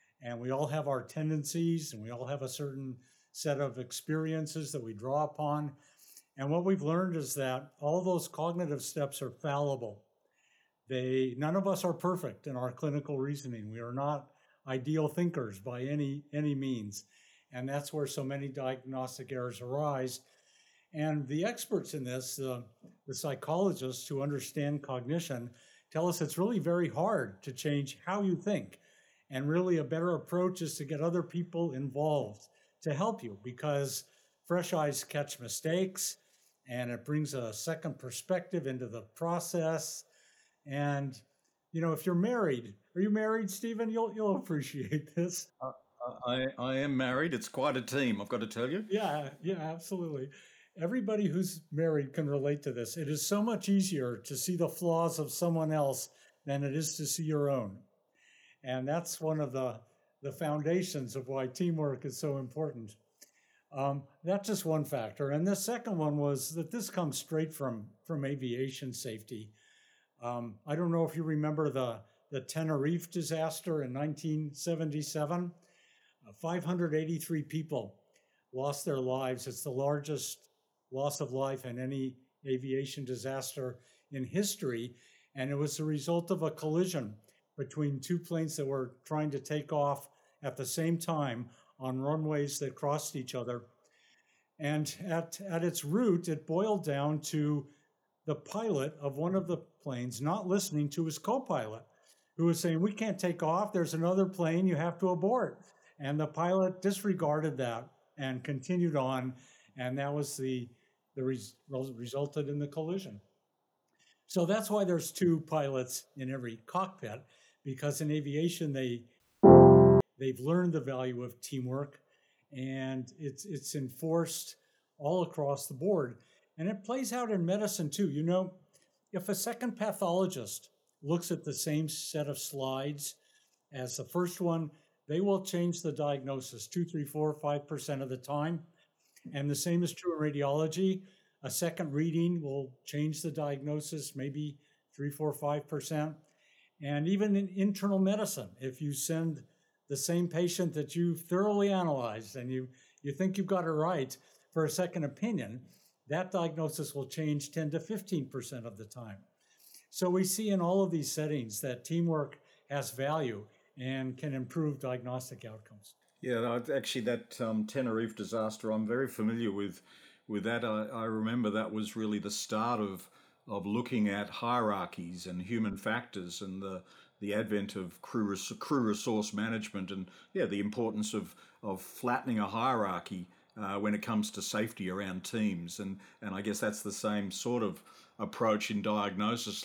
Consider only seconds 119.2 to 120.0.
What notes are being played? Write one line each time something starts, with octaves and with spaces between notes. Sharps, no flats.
F2 C3 G3